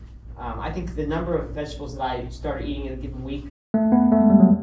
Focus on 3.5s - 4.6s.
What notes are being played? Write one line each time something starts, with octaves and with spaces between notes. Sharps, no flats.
A3
B3
A3
G#3
G3
F#3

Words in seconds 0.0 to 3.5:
Um, I think the number of vegetables that I started eating in a given week,